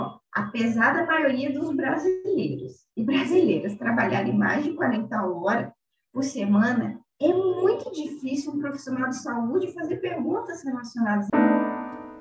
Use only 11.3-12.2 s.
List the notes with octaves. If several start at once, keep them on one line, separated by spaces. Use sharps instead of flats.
A3 B3 D4 D#4